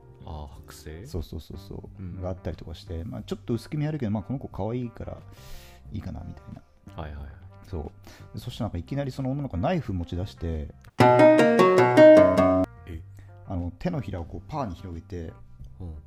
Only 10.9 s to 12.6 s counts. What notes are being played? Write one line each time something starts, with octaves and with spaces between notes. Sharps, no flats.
B2
D#4
A#3
F#3
B2
D#4
F#2
F#2